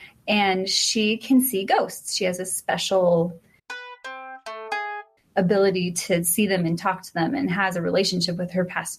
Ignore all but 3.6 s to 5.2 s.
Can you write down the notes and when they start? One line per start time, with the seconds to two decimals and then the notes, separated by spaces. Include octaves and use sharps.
3.70 B4
4.04 C4
4.46 A3
4.72 G#4